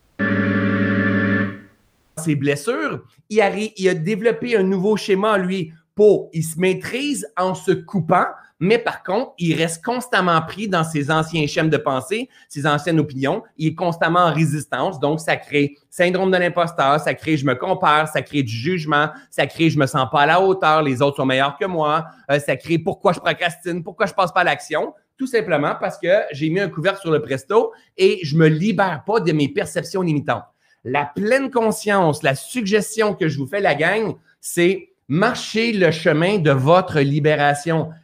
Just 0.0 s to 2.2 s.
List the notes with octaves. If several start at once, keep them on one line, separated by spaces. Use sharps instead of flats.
G#2 G3 A3 A#3 C#4 D4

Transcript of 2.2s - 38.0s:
ses blessures. Il a, il a développé un nouveau schéma, lui, pour, il se maîtrise en se coupant, mais par contre, il reste constamment pris dans ses anciens schèmes de pensée, ses anciennes opinions. Il est constamment en résistance. Donc, ça crée syndrome de l'imposteur, ça crée je me compare, ça crée du jugement, ça crée je me sens pas à la hauteur, les autres sont meilleurs que moi, euh, ça crée pourquoi je procrastine, pourquoi je passe pas à l'action. Tout simplement parce que j'ai mis un couvercle sur le presto et je me libère pas de mes perceptions limitantes. La pleine conscience, la suggestion que je vous fais, la gang, c'est marcher le chemin de votre libération.